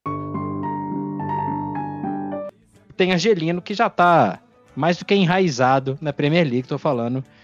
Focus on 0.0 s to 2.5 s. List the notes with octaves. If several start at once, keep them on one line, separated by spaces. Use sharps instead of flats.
G1 C#6
G2 D3 G3 C6
G1 A#5
G2 D3 G3
G1 A5
A#5
A5
G2 D3 G3
G1 G#5
G2 D3 G3 G5
D5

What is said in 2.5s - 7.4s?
tem Angelino que já está mais do que enraizado na Premier League, estou falando